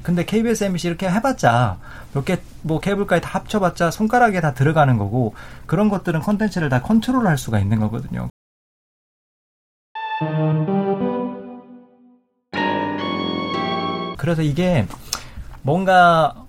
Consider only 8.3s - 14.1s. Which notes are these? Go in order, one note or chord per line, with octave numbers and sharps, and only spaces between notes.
A5
D#3
G3
B3
G#1 G2 D4 A#4 G#5 A#5
F1 C#6
A#1 E4 G4